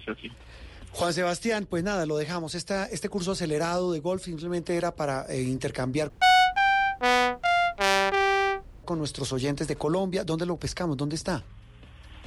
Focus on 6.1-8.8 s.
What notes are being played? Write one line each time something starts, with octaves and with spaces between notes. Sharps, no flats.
F#5
G5
B3
F5
G3
G4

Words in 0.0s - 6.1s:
es así. Juan Sebastián, pues nada, lo dejamos. Esta, este curso acelerado de golf simplemente era para eh, intercambiar